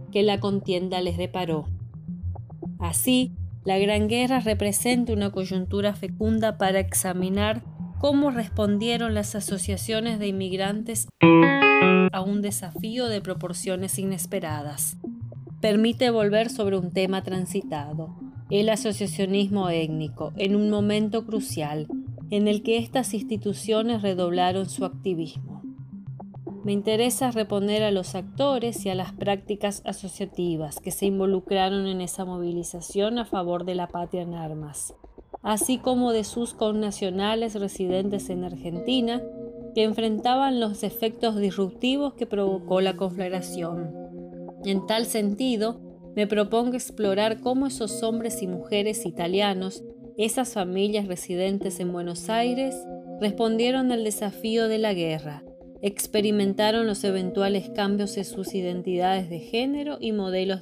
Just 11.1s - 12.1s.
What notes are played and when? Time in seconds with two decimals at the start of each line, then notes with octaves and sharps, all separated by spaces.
11.23 E3
11.42 C#4
11.62 G#4
11.82 F#3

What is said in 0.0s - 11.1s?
que la contienda les deparó. Así, la Gran Guerra representa una coyuntura fecunda para examinar cómo respondieron las asociaciones de inmigrantes